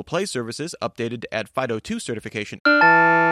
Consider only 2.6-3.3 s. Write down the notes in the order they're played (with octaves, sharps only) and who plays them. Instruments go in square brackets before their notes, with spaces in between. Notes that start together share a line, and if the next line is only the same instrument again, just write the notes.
[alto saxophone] D4 [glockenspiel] F6
[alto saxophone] E3 [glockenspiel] A5 A6